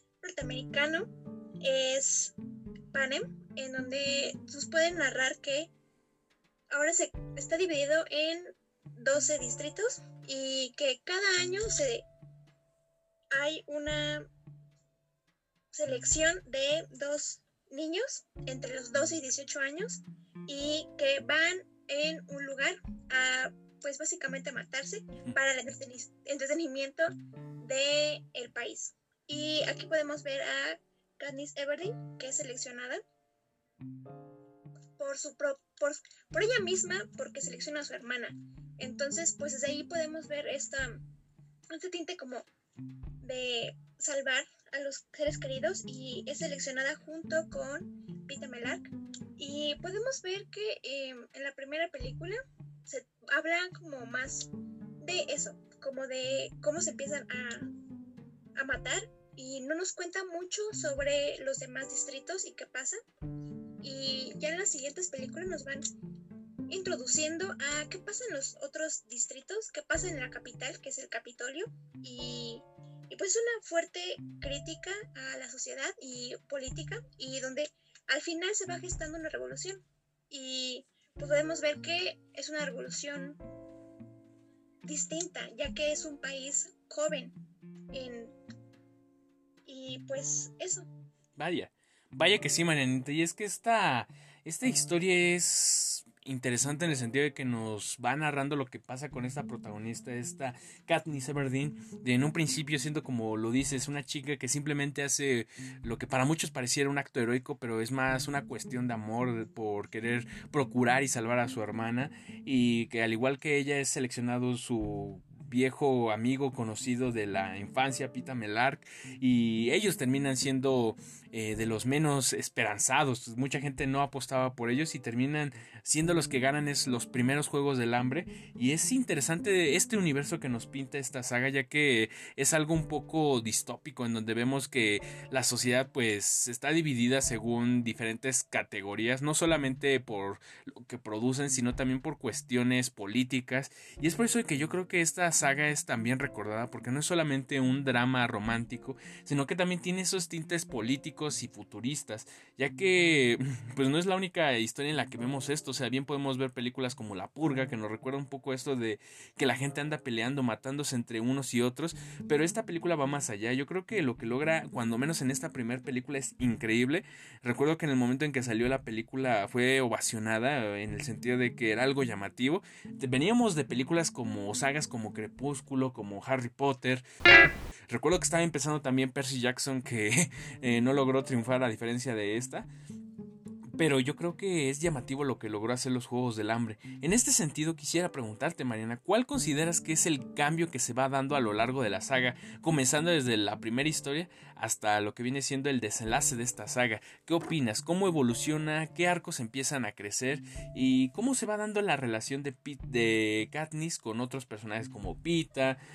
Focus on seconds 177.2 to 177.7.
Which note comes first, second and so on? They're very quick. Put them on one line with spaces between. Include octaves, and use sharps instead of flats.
F4 C#5 G4 E4